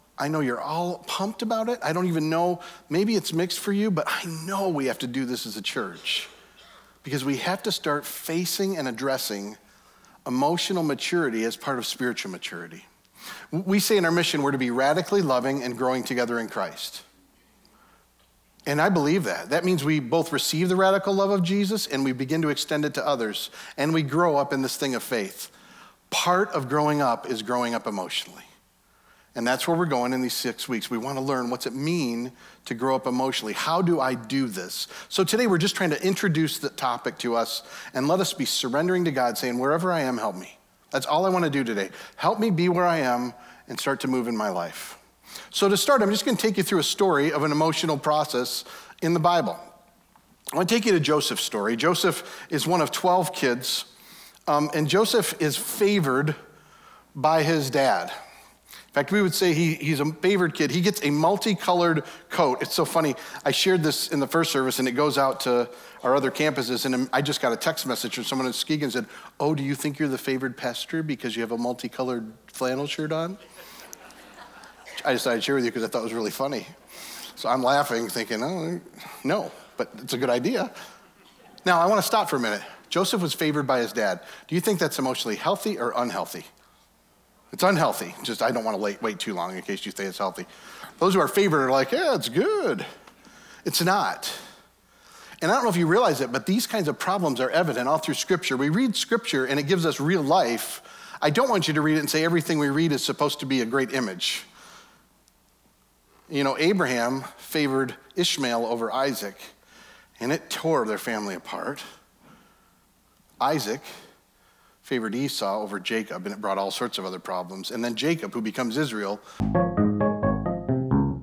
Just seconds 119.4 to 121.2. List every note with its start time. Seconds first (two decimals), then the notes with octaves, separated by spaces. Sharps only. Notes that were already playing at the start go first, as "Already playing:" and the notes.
Already playing: G#1
119.55 F3 C#5
119.77 G#2 D#5
120.00 G#3 C#5
120.23 G#1 C#5
120.46 F3 D#5
120.69 C3
120.91 C#2